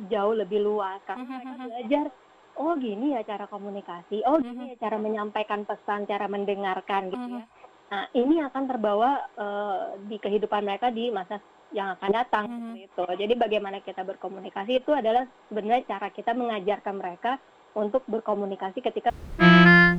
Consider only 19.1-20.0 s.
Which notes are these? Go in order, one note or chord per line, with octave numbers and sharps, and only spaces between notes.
F3 E4
F4